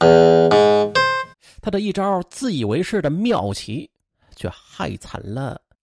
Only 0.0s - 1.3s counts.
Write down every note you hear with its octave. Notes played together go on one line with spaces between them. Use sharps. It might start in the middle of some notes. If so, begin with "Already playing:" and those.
E2
G#2
C5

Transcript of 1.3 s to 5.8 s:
他的一招自以为是的妙棋，却害惨了